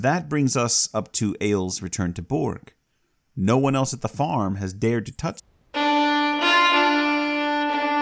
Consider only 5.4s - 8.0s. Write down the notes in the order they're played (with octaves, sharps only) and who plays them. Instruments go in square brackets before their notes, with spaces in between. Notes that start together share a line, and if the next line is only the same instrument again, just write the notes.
[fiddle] D4
F4
D4
D4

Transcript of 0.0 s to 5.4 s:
that brings us up to Egil's return to Borg. No one else at the farm has dared to touch